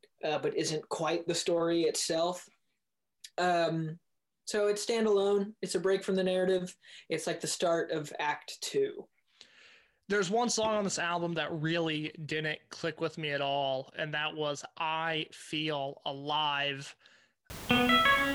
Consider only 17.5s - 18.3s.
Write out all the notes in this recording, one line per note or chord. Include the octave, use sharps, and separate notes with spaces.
B3
E5
C#5
C#4